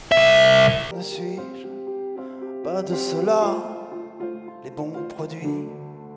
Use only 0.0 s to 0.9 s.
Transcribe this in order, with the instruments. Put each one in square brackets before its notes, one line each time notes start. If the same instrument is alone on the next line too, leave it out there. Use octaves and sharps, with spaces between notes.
[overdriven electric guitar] C2 E5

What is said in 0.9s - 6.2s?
ne suis-je pas de cela. Les bons produits,